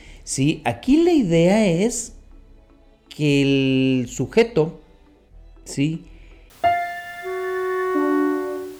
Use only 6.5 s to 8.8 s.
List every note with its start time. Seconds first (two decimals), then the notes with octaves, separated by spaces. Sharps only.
6.64 F5 A6
7.24 F#4
7.94 D4